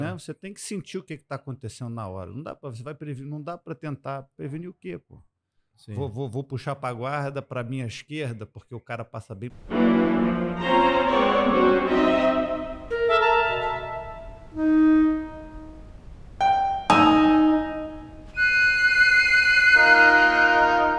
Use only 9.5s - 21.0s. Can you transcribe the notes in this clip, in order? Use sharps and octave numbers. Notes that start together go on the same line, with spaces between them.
E3 F#3 A#3 D4
F3
C4 C#4 F4 C5 A#5
G#3 B3 C4 C#5 D5
F#3 G3 C#4 D4 F#4 C5
C4 D#4 D#5 E5
A#4
A4 E5
A#4 A5 A#5
B2 E5
E5
D#4
G5
D#4 G#5 D#6 E6
F#6 C7 D#7
D#4 F4 A#4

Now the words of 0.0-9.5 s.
né? Você tem que sentir o que está acontecendo na hora. Não dá para você vai prevenir, não dá para tentar prevenir o quê, pô? Vou, vou, vou, puxar para a guarda, para minha esquerda, porque o cara passa bem